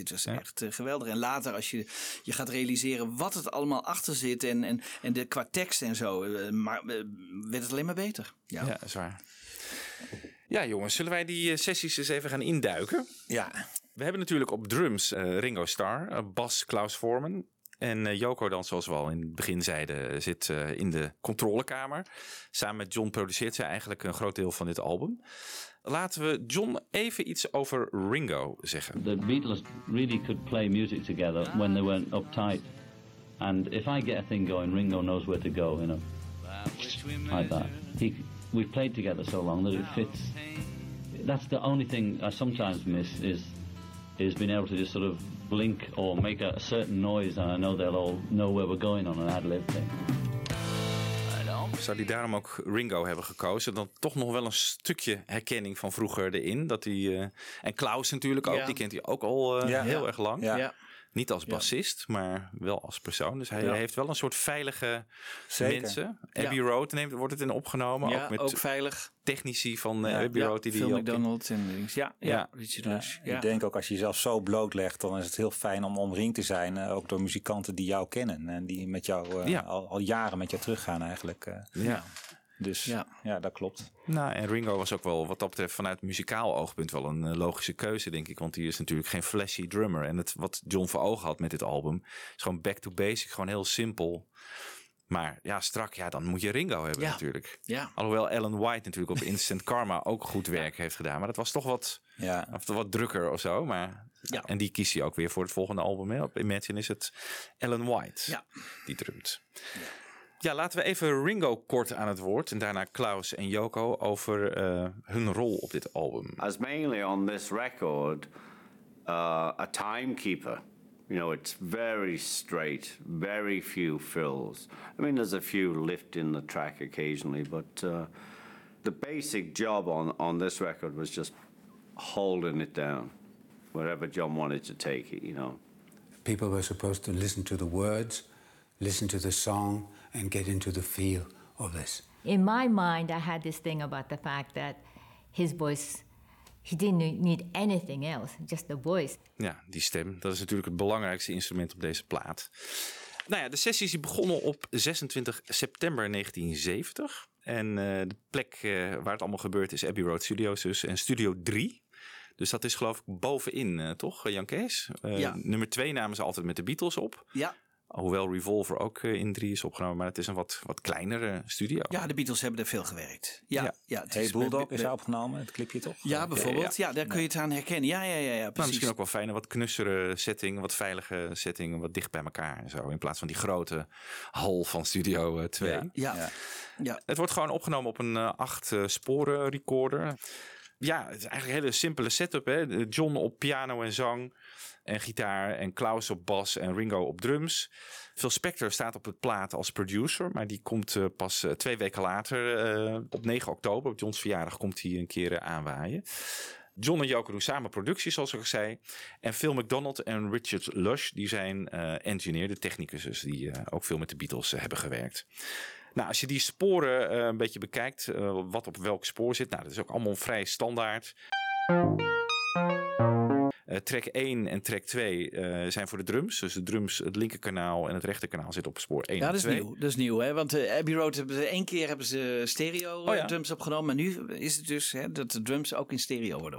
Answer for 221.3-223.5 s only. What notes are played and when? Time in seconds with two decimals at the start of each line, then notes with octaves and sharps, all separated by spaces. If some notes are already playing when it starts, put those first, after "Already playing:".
221.32 G5
221.69 F3
221.83 G#1
221.99 A#4
222.29 D#6
222.56 F3
222.69 C#5
222.99 A#2
223.30 C#3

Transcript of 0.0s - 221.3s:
Het was echt eh, geweldig. En later, als je, je gaat realiseren wat het allemaal achter zit en, en, en de, qua tekst en zo, eh, maar, eh, werd het alleen maar beter. Ja. ja, dat is waar. Ja, jongens, zullen wij die eh, sessies eens even gaan induiken? ja. We hebben natuurlijk op drums eh, Ringo Starr, eh, bas Klaus Vormen. En eh, Joko dan, zoals we al in het begin zeiden, zit in de controlekamer. Samen met John produceert zij eigenlijk een groot deel van dit album. Laten we John even iets over Ringo zeggen. The Beatles really could play music together when they weren't uptight. And if I get a thing going, Ringo knows where to go, you know, like that. We've played together so long that it fits. That's the only thing I sometimes miss is is being able to just sort of blink or make a, a certain noise, and I know they'll all know where we're going on an ad lib thing. Zou die daarom ook Ringo hebben gekozen? Dan toch nog wel een stukje herkenning van vroeger erin. Dat hij, eh, en Klaus natuurlijk ook, Ja. die kent hij ook al eh, Ja. heel Ja. erg lang. Ja. Niet als bassist, maar wel als persoon. Dus hij Ja. heeft wel een soort veilige Zeker. mensen. Ja. Abbey Road neemt, wordt het in opgenomen. Ja, ook met ook veilig. technici van eh, Ja. Abbey Ja, Road. Die Phil die ook in- McDonald en dings. Ja, ja, Ja. Richard Ja, Rush. Ja. Ik denk ook als je jezelf zo blootlegt, dan is het heel fijn om omringd te zijn. eh, ook door muzikanten die jou kennen. En die met jou eh, Ja. al, al jaren met jou teruggaan eigenlijk. eh. Ja. Dus Ja. ja. dat klopt. Nou, en Ringo was ook wel wat dat betreft vanuit muzikaal oogpunt wel een eh, logische keuze, denk ik. Want die is natuurlijk geen flashy drummer. En het, wat John voor ogen had met dit album, is gewoon back to basic. Gewoon heel simpel. Maar ja, strak, ja, dan moet je Ringo hebben Ja. natuurlijk. Ja. Alhoewel Alan White natuurlijk op Instant Karma ook goed werk heeft gedaan. Maar dat was toch wat, Ja. of wat drukker of zo. Maar, Ja. En die kies hij ook weer voor het volgende album. Hè. Op Imagine is het Alan White Ja. die drumt. Ja, laten we even Ringo kort aan het woord. En daarna Klaus en Yoko over eh, hun rol op dit album. as mainly on this record uh, a timekeeper. You know, it's very straight, very few fills. I mean, there's a few lift in the track occasionally, but uh, the basic job on, on this record was just holding it down wherever John wanted to take it, you know. People were supposed to listen to the words, listen to the song, and get into the feel of this. In my mind, I had this thing about the fact that his voice, he didn't need anything else, just the voice. Ja, die stem. Dat is natuurlijk het belangrijkste instrument op deze plaat. Nou ja, de sessies die begonnen op 26 september 1970. En eh, de plek eh, waar het allemaal gebeurt is Abbey Road Studios dus. En Studio 3. Dus dat is geloof ik bovenin, eh, toch, Jan Kees? Eh, Ja. Nummer 2 namen ze altijd met de Beatles op. Ja. Hoewel Revolver ook eh, in 3 is opgenomen. Maar het is een wat, wat kleinere studio. ja, de Beatles hebben er veel gewerkt. Ja, Ja. ja. het Hey is Bulldog met- is met- daar opgenomen, het clipje toch? Ja, bijvoorbeeld. Ja, daar kun je het aan herkennen. Ja, ja, ja, ja Nou, precies. misschien ook wel fijn, een wat knussere setting, wat veilige setting, wat dicht bij elkaar en zo. In plaats van die grote hal van Studio 2. Ja. Ja. Ja. Het wordt gewoon opgenomen op een eh, acht eh, sporen recorder. ja, het is eigenlijk een hele simpele setup. Hè? John op piano en zang en gitaar en Klaus op bas en Ringo op drums. Phil Spector staat op het plaat als producer, maar die komt eh, pas eh, twee weken later, eh, op 9 oktober, op Johns verjaardag, komt hij een keer aanwaaien. John en Joker doen samen productie, zoals ik zei. En Phil McDonald en Richard Lush, die zijn eh, engineer, de technicus, dus die ook veel met de Beatles hebben gewerkt. Nou, als je die sporen eh, een beetje bekijkt, eh, wat op welk spoor zit, nou, dat is ook allemaal vrij standaard.